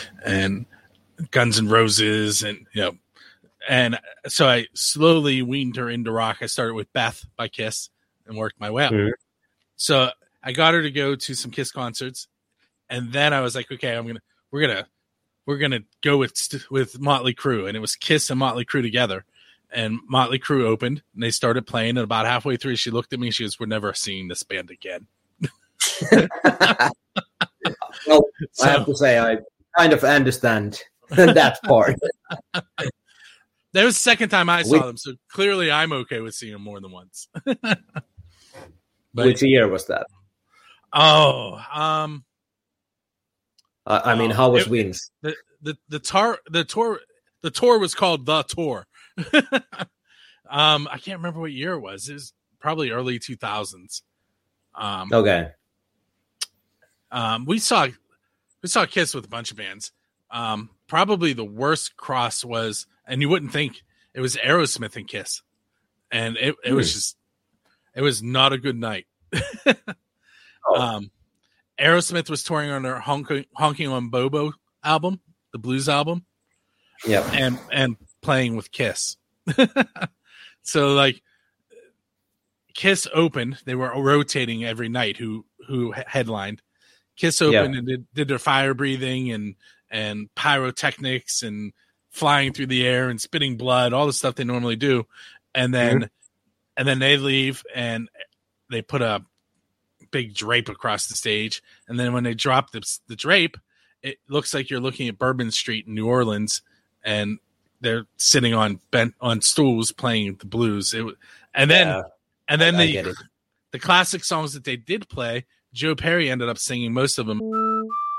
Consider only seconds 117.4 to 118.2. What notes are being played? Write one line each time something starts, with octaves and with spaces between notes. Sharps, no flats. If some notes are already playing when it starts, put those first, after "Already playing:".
Already playing: A3
E6
D6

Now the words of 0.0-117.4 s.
and Guns and Roses, and you know, and so I slowly weaned her into rock. I started with Beth by Kiss and worked my way up. Mhm. So I got her to go to some Kiss concerts, and then I was like, okay, I'm gonna we're gonna we're gonna go with with Motley Crue, and it was Kiss and Motley Crue together and Motley Crue opened and they started playing. And about halfway through, she looked at me. and She goes, "We're never seeing this band again." Well, So, I have to say I kind of understand that part. that was the second time I saw them. So clearly, I'm okay with seeing them more than once. but Which year was that? oh, um, I, I mean, how was it- Wings? the the the tar the tour the tour was called the tour. um, I can't remember what year it was. It was probably early 2000s. Um, Okay. Um, we saw we saw Kiss with a bunch of bands. Um, probably the worst cross was, and you wouldn't think it was Aerosmith and Kiss, and it it was Hmm. just it was not a good night. Oh. Um, Aerosmith was touring on their honking, honking on Bobo album, the blues album, Yeah. and and playing with Kiss. so like Kiss opened, they were rotating every night who who headlined. Kiss opened and did, did their fire breathing and and pyrotechnics and flying through the air and spitting blood, all the stuff they normally do. And then mm-hmm. and then they leave and they put a big drape across the stage. And then when they drop the, the drape, it looks like you're looking at Bourbon Street in New Orleans and they're sitting on bent on stools playing the blues. It, and then Yeah, and then I the it. the classic songs that they did play, Joe Perry ended up singing most of them.